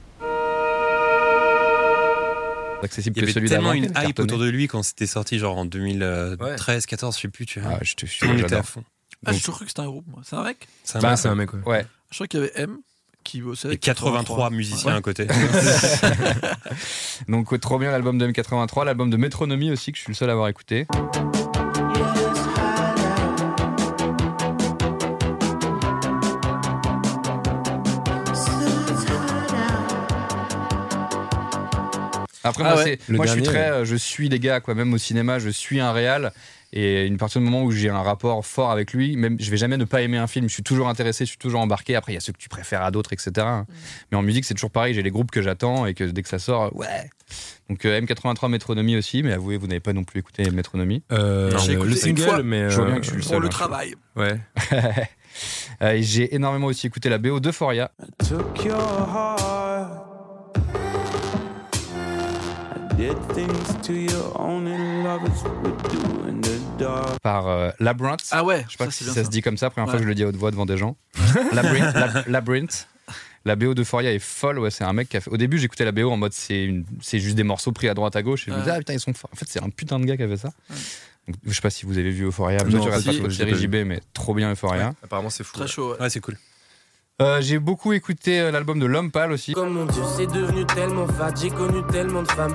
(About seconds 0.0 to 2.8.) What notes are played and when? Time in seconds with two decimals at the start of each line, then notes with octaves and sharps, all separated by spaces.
0.24 A#4 D#5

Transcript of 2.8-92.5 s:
accessible Il y que avait celui tellement d'avant. une hype cartonné. autour de lui quand c'était sorti, genre en 2013, 14, je sais plus, tu vois. Ah, je te monde était à fond. Ah, j'ai toujours cru que c'était un groupe, moi. C'est un mec? C'est un Bah, mec, c'est un mec, ouais. Ouais. Je crois qu'il y avait M qui bossait Et avec 83 musiciens Ouais. à côté. Donc ouais, trop bien l'album de M83, l'album de Métronomie aussi que je suis le seul à avoir écouté. Après Ah moi, ouais. je suis très, euh, je suis les gars quoi, même au cinéma, je suis un réal et une partir du moment où j'ai un rapport fort avec lui, même je vais jamais ne pas aimer un film, je suis toujours intéressé, je suis toujours embarqué. Après il y a ceux que tu préfères à d'autres, etc. Mais en musique c'est toujours pareil, j'ai les groupes que j'attends et que dès que ça sort, ouais. Donc euh, M83 Métronomie aussi, mais avouez vous n'avez pas non plus écouté Métronomie. Euh, J'ai écouté le une single, fois. mais. Je vois euh, bien que je suis le Pour le hein, travail. Ouais. Euh, j'ai énormément aussi écouté la BO d'Euphoria. Par euh, Labyrinth. Ah ouais, Je sais pas ça, si ça, se dit comme ça, première fois Ouais. que je le dis à haute voix devant des gens. Labyrinth, Lab- Labyrinth. La BO d'Euphoria est folle, ouais, c'est un mec qui a fait. Au début, j'écoutais la BO en mode c'est juste des morceaux pris à droite à gauche et je me Ouais. disais, ah putain, ils sont forts. En fait, c'est un putain de gars qui avait ça. Donc, je sais pas si vous avez vu Euphoria, Non, peut-être tu si, pas de série pas. JB, mais trop bien Euphoria. Apparemment, c'est fou. Très ouais. chaud. ouais. Ouais, c'est cool. Euh, J'ai beaucoup écouté euh, l'album de L'Homme Pâle aussi. Comme mon Dieu, c'est devenu tellement fat. J'ai connu tellement de femmes.